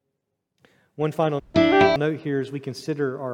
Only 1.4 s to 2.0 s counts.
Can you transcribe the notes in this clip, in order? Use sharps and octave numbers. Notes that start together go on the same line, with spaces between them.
D4 E4
G4
E4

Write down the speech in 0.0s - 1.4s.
One final